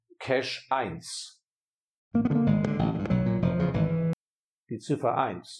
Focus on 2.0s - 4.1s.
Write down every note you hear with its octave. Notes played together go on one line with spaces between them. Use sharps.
A1 A#3
B3
G2 D3
A#3
G#1 G#3
G2
D3
A1
D3
G2
B1 F#3
A#2
F1 F3
E2 C#3
G#1 E3